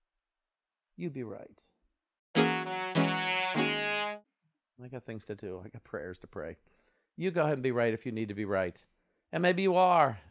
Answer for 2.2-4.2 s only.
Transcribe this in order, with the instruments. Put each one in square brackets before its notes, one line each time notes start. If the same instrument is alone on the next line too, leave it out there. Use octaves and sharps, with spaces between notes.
[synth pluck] E3 A#3 C#4 G#4 [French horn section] F#3
[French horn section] F#3
[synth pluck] E3 G#3 C#4 [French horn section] F#3
[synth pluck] D#3 A#3 C#4 F#4 [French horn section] G#3